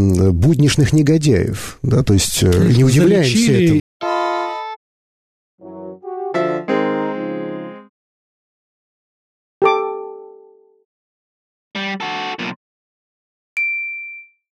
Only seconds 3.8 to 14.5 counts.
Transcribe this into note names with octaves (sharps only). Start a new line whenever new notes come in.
F4 A4 D#5 B5
F#2 E3 F#3
F#4 G4
D3 F3 D4 F#4 E5
D#3 G#3 C4 D#4 A#4
C#3 F3 D#4
G4 A4 D6
G3
F#4 A4
B1 A#2
D7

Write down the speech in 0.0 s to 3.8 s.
буднишных негодяев. Да? То есть э, не удивляемся этому.